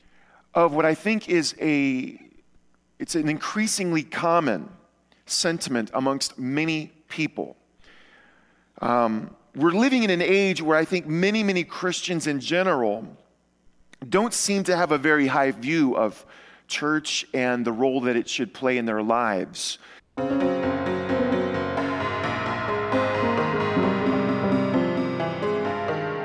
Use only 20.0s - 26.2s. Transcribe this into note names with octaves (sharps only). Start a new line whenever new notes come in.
C#3 C4
C#4
F#3 C4
F#1 C4
F#3
F#1 C4
B3
F#3 C4
F#1
F#2
G#2
A#1
A#1
G#3
G#2 C4
G#2
A#3
D#3
G#3
G#2
F#3
C3 G3
G#3
C3
G3
C3
G3
C3
C3 F3
C3
E3
G#3
G2
D#3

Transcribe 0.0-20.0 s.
of what I think is a it's an increasingly common sentiment amongst many people. Um, we're living in an age where I think many, many Christians in general don't seem to have a very high view of church and the role that it should play in their lives.